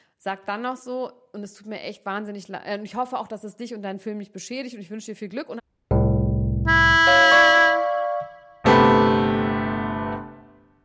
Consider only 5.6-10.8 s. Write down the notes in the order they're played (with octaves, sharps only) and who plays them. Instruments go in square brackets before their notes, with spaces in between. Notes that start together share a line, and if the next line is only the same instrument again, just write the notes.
[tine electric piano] C2 A2
[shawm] E4
[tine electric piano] C#5 F5
D5 F5 C#6
[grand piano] G1 C3 A3 B3 G4 B5